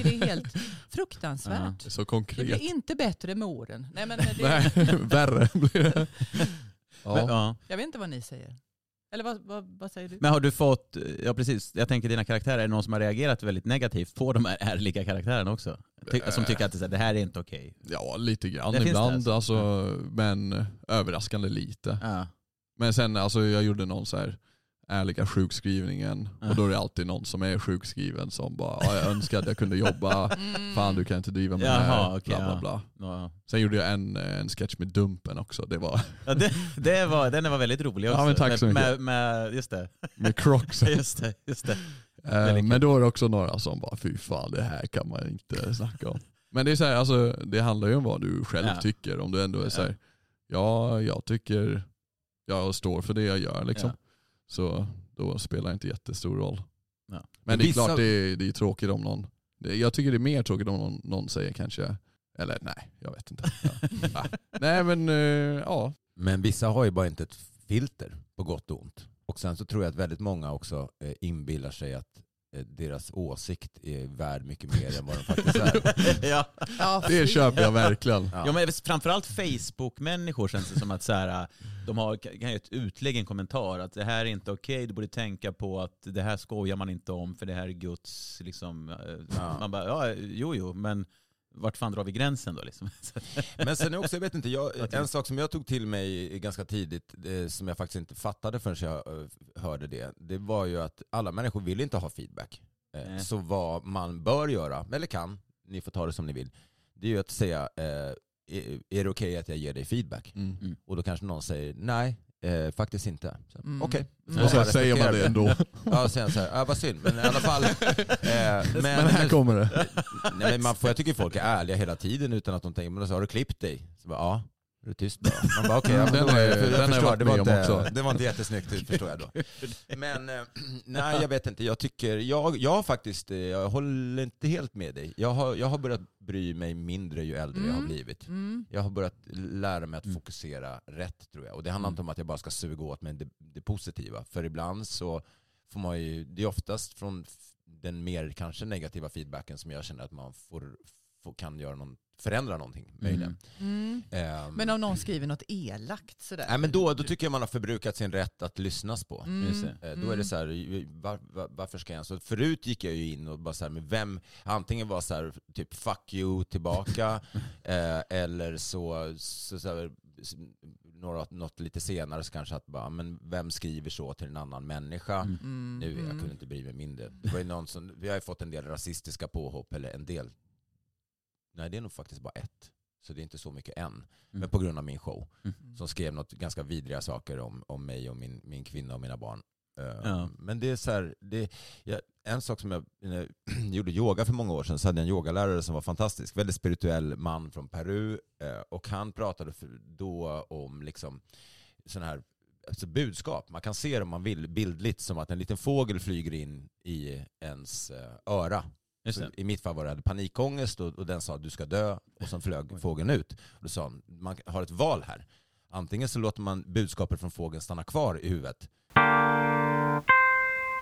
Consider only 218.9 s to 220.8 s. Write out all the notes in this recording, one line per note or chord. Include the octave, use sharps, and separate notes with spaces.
D3 A#3 G4
C5